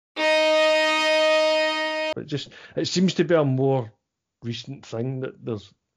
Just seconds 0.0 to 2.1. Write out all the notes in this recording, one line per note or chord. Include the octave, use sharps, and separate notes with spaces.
D#4 D#5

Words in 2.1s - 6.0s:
But just it seems to be a more recent thing that there's